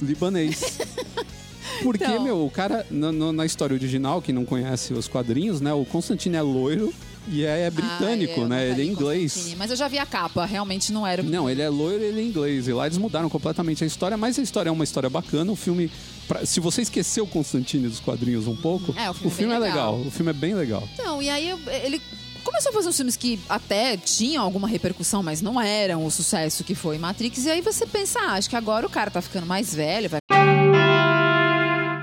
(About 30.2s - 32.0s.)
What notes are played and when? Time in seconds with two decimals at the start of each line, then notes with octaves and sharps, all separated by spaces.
30.30 D3 G3 A3 C#4 G4
30.74 E4 F4